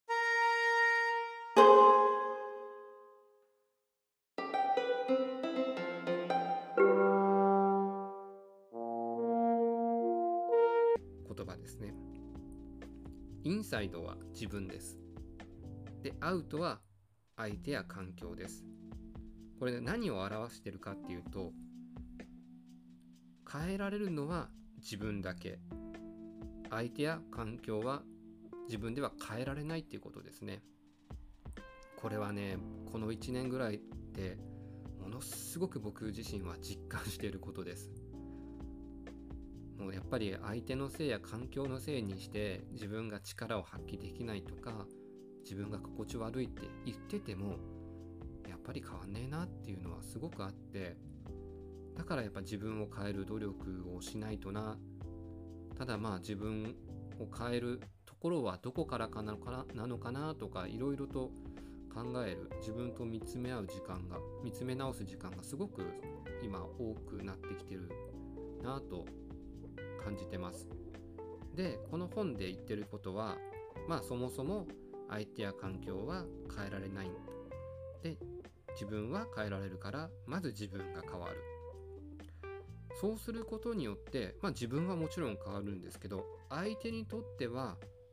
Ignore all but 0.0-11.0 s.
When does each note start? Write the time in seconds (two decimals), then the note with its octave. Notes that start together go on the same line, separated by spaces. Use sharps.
0.09 A#4 A#5
1.56 G#4 C5
4.38 G4
4.54 G5
4.77 B4
5.08 C4
5.43 E4
5.56 C4
5.77 F3
6.07 F3
6.30 G5
6.77 G3 G4 B4
8.73 A#2
9.16 A#3
9.59 A#3
10.02 F4
10.50 A#4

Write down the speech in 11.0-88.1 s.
言葉ですね。インサイドは自分です。で、アウトは相手や環境です。これ、ね、何を表してるかっていうと、変えられるのは自分だけ。相手や環境は自分では変えられないっていうことですね。これはね、この1年ぐらい でものすごく僕自身は実感していることです。もうやっぱり相手のせいや環境のせいにして自分が力を発揮できないとか自分が心地悪いって言っててもやっぱり変わんねえなっていうのはすごくあってだからやっぱ自分を変える努力をしないとな。ただまあ自分を変えるところはどこからかなのかななのかなとかいろいろと考える。自分と見つめ合う時間が見つめ直す時間がすごく今多くなってきてるなと感じてます。でこの本で言ってることはまあそもそも相手や環境は変えられない。で自分は変えられるからまず自分が変わる。そうすることによってまあ自分はもちろん変わるんですけど相手にとっては